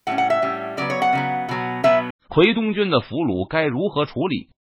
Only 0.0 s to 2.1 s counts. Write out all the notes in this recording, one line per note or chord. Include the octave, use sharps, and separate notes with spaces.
A2 G3 C#4 F#5
F#5
E5
A2 G3 C#4
C#3 F#3 B3 D5
C#5
F#5
C#3 F#3 B3
B2 F#3 B3
B2 F#3 B3 E5